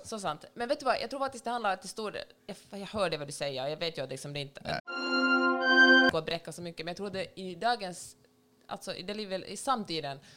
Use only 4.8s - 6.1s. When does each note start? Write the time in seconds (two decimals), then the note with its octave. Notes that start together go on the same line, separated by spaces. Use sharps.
4.91 C4 F4 F6
5.64 G6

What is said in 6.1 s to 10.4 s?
går att bräcka så mycket, men jag tror det i dagens... Alltså det livet, i samtiden